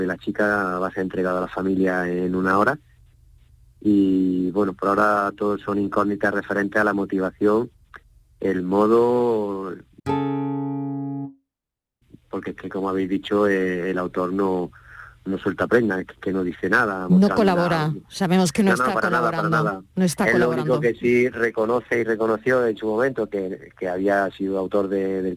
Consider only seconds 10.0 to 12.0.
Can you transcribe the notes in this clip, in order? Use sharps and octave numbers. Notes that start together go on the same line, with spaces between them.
C#3 A4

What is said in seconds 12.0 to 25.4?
porque es que como habéis dicho, eh, el autor no, no suelta prenda, que, no dice nada. No colabora, sabemos que no, está colaborando. No está es colaborando. lo único que sí reconoce y reconoció en su momento que, que había sido autor del